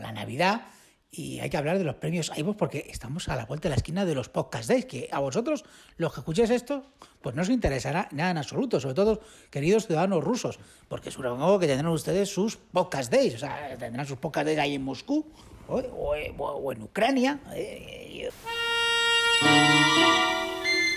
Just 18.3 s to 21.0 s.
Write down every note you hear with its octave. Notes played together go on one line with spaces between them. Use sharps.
A#4
D3 D#4 B5 D6
E4 F#4
A6 C7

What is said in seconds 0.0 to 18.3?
la Navidad, y hay que hablar de los premios iVoox porque estamos a la vuelta de la esquina de los podcast days, que a vosotros, los que escuchéis esto, pues no os interesará nada en absoluto, sobre todo, queridos ciudadanos rusos, porque supongo que tendrán ustedes sus podcast days, o sea, tendrán sus podcast days ahí en Moscú, o, en Ucrania, eh,